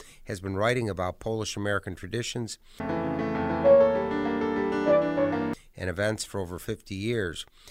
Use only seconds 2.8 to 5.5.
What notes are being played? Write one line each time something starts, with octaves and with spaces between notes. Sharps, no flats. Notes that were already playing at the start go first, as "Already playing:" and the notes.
Already playing: F2 C#3 A3
E3
C#3
A3
F2
E3
A#3 C#5
A4
G3
D4
A#3
A4
G3
D4
E3 D5
D4
G2 C#5
A#3